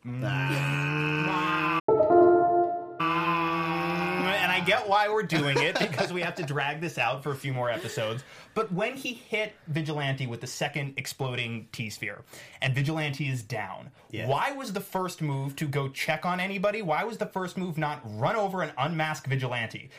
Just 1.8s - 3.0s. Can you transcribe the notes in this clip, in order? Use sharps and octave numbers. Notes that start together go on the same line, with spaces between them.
A4
D#5
F4
F4